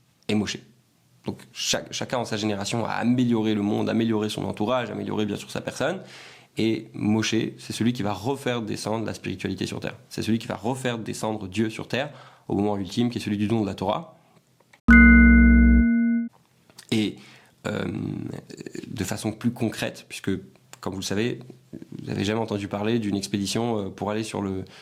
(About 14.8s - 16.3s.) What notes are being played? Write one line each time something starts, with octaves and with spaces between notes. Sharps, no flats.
B1 A#3 F#6 C7